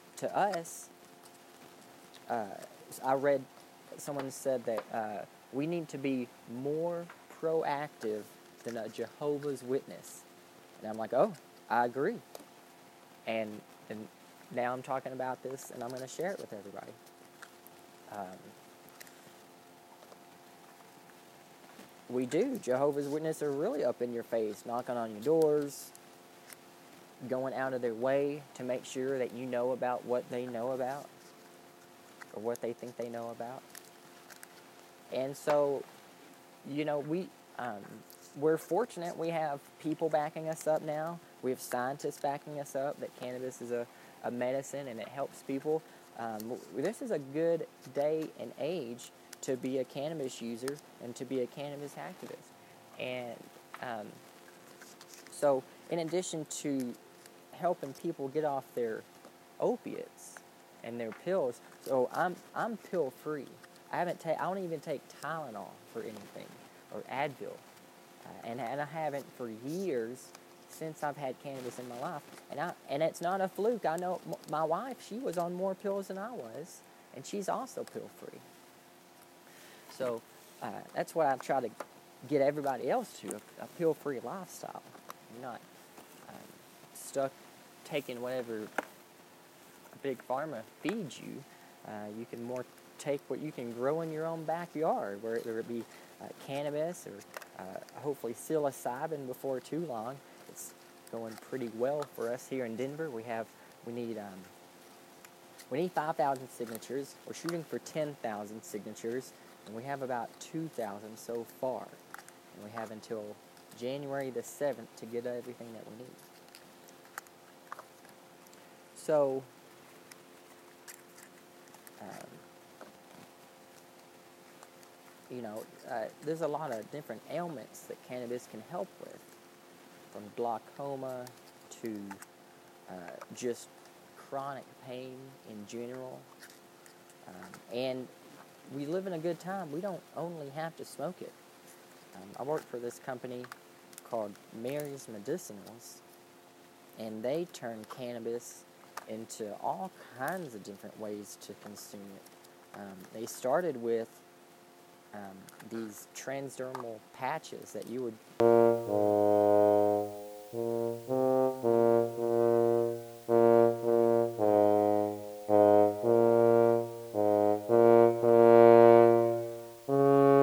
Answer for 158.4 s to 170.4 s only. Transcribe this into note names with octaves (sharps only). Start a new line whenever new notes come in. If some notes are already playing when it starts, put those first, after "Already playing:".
Already playing: A#2
G#2
A#2
C3
A#2
A#2
A#2
A#2
G#2
G#2
A#2
G#2
A#2
A#2
C#3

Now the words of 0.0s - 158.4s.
to us. Uh, I read someone said that uh, we need to be more proactive than a Jehovah's Witness, and I'm like, oh, I agree, and and now I'm talking about this, and I'm going to share it with everybody. Um, we do. Jehovah's Witnesses are really up in your face, knocking on your doors, going out of their way to make sure that you know about what they know about or what they think they know about. And so, you know, we um, we're fortunate. We have people backing us up now. We have scientists backing us up that cannabis is a, a medicine and it helps people. Um, this is a good day and age to be a cannabis user and to be a cannabis activist. And um, so, in addition to helping people get off their opiates and their pills, so I'm I'm pill free. I haven't ta- I don't even take Tylenol for anything or Advil, uh, and and I haven't for years since I've had cannabis in my life. And I and it's not a fluke. I know my wife. She was on more pills than I was, and she's also pill free. So uh, that's what I try to get everybody else to a, a pill free lifestyle. You're not um, stuck taking whatever big pharma feeds you. Uh, you can more take what you can grow in your own backyard, whether it be uh, cannabis or uh, hopefully psilocybin before too long. It's going pretty well for us here in Denver. We have we need um, we need 5,000 signatures. We're shooting for 10,000 signatures. And we have about 2,000 so far. And we have until January the 7th to get everything that we need. So, um, you know, uh, there's a lot of different ailments that cannabis can help with, from glaucoma to uh, just chronic pain in general. Um, and we live in a good time. We don't only have to smoke it. Um, I work for this company called Mary's Medicinals, and they turn cannabis into all kinds of different ways to consume it. Um, they started with um, these transdermal patches that you would